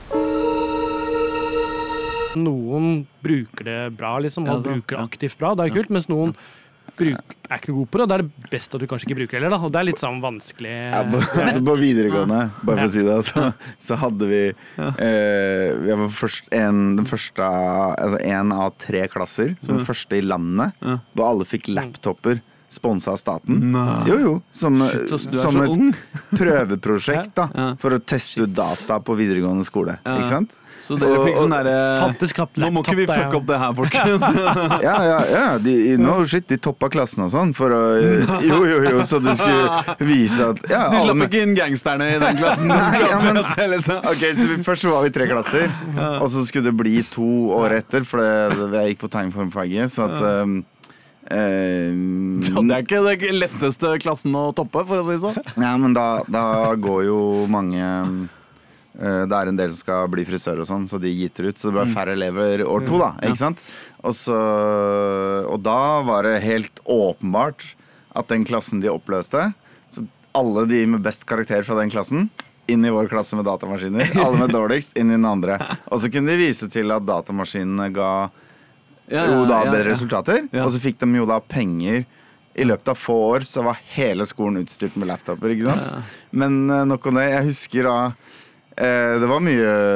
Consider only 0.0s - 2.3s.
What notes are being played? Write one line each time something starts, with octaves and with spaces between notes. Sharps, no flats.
D#4 A4 A#4 C#5 A#5 E6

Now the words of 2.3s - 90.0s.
Noen bruker det bra, liksom, og Ja, så, bruker det aktivt bra. Det er kult, mens noen bruk, er ikke noe god på det. og Da er det best at du kanskje ikke bruker heller, da. Og det er litt sånn vanskelig. Ja, på, altså på videregående, bare for å si det, så, så hadde vi eh, Vi var først en, den første Altså en av tre klasser, som den første i landet, da alle fikk laptoper sponsa av staten. Nei. Jo, jo. Som, Shit, du som et ung. prøveprosjekt da, Ja. for å teste ut data på videregående skole. Ja. Ikke sant? Så dere fikk sånn derre Nå må ikke vi fucke opp det her, folkens. Ja, ja, ja. De, no shit, de toppa klassen og sånn for å Jo, jo, jo, så det skulle vise at ja, De slapp ikke inn gangsterne i den klassen. Nei, ja, men- Ok, Ok, så vi, Først så var vi tre klasser, og så skulle det bli to år etter, for det, jeg gikk på tegnformfaget, så at um, um, Det er ikke den letteste klassen å toppe, for å si det sånn. Ja, men da, da går jo mange eh, Det er en del som skal bli frisør og sånn, så de gitter ut. Så det ble færre elever år to, da. Ikke sant? Og, så, og da var det helt åpenbart at den klassen de oppløste Så alle de med best karakter fra den klassen inn i vår klasse med datamaskiner. Alle med dårligst inn i den andre. Og så kunne de vise til at datamaskinene ga Ja, jo da bedre resultater. Og så fikk de jo da penger. I løpet av få år så var hele skolen utstyrt med laptoper. ikke sant? Men eh, nok om det. Jeg husker da eh, Det var mye